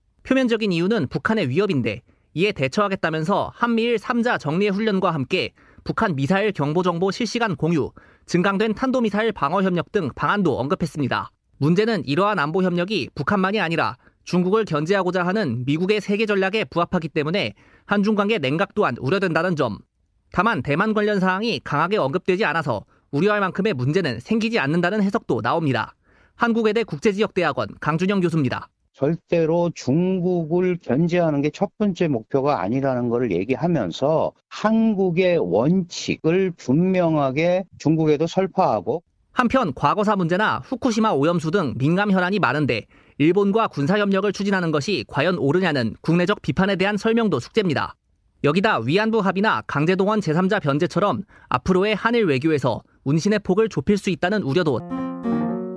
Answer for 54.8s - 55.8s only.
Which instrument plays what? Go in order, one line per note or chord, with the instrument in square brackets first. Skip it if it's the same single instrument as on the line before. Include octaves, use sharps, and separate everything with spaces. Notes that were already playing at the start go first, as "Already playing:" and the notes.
Already playing: [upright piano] F3
[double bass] C4
[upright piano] F#3 [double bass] A#3
[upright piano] D#3
F3
F#3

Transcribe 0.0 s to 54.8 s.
표면적인 이유는 북한의 위협인데 이에 대처하겠다면서 한미일 3자 정례 훈련과 함께 북한 미사일 경보 정보 실시간 공유, 증강된 탄도미사일 방어 협력 등 방안도 언급했습니다. 문제는 이러한 안보 협력이 북한만이 아니라 중국을 견제하고자 하는 미국의 세계 전략에 부합하기 때문에 한중 관계 냉각 또한 우려된다는 점. 다만 대만 관련 사항이 강하게 언급되지 않아서 우려할 만큼의 문제는 생기지 않는다는 해석도 나옵니다. 한국외대 국제지역대학원 강준영 교수입니다. 절대로 중국을 견제하는 게 첫 번째 목표가 아니라는 것을 얘기하면서 한국의 원칙을 분명하게 중국에도 설파하고 한편 과거사 문제나 후쿠시마 오염수 등 민감 현안이 많은데 일본과 군사협력을 추진하는 것이 과연 옳으냐는 국내적 비판에 대한 설명도 숙제입니다. 여기다 위안부 합의나 강제동원 제3자 변제처럼 앞으로의 한일 외교에서 운신의 폭을 좁힐 수 있다는 우려도